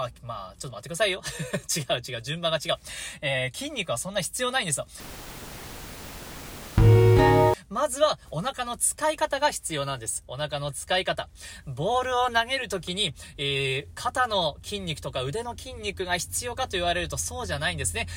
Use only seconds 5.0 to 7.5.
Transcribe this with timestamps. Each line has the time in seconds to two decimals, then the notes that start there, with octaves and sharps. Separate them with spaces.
6.78 G#1 A2 E4 F#4 A#4
7.16 D2 C#4 D#4